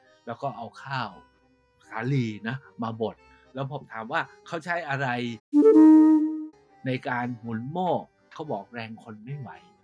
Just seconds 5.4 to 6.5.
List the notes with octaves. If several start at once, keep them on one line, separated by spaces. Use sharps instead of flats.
D4
A4
D#4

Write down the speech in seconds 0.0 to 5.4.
แล้วก็เอาข้าวสาลีนะมาบดแล้วผมถามว่าเขาใช้อะไร